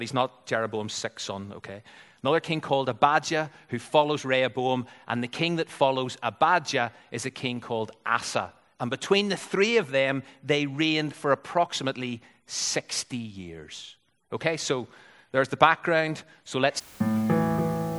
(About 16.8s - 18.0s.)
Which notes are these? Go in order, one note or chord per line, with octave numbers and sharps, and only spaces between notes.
A2
E3
E3